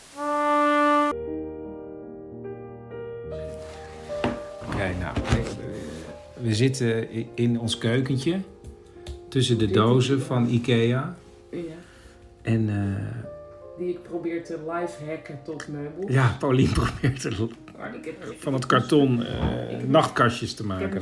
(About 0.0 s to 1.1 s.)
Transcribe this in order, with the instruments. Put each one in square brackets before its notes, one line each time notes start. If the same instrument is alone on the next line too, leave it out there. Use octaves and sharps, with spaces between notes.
[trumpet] D4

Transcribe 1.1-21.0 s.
We, zitten in ons keukentje. tussen de dozen van Ikea. Ja. En eh, Die ik probeer te live hacken tot meubels. ja, Paulien probeert er van het karton eh, nachtkastjes te Ik heb maken.